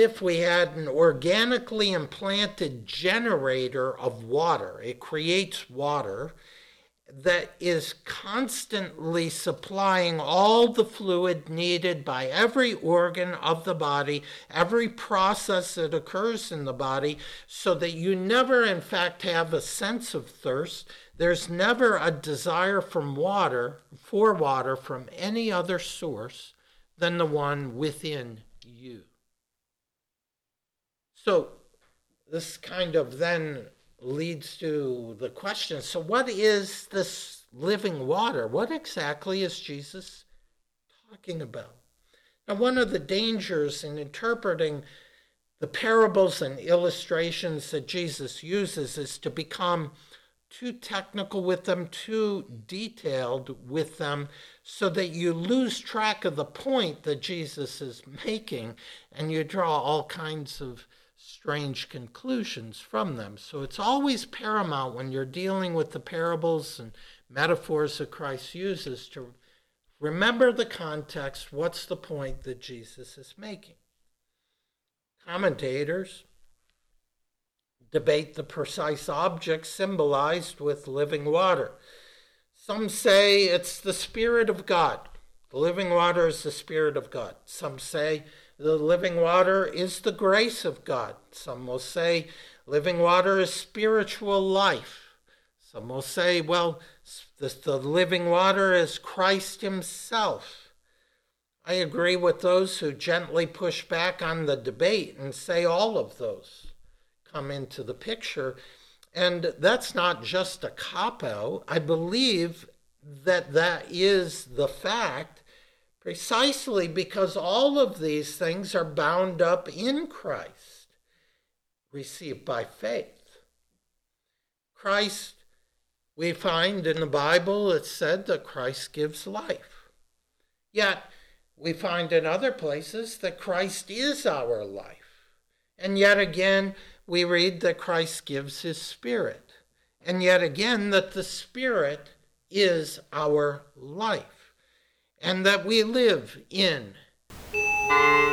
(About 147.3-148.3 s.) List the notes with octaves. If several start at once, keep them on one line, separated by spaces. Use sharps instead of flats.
G#4 E7
D3 C6